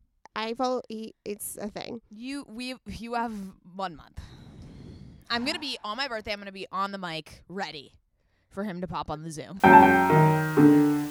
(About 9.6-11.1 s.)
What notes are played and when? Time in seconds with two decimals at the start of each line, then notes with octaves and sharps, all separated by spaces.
9.64 F#2 G5
9.73 A5
9.83 G5
10.10 D#3
10.57 D3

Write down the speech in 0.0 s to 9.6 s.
I follow. He, it's a thing. You we you have one month. I'm gonna be on my birthday. I'm gonna be on the mic, ready for him to pop on the Zoom.